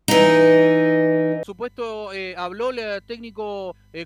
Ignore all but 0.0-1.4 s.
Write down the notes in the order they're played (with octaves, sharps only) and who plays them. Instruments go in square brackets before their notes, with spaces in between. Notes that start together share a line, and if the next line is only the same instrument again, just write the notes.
[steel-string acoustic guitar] E3 D#4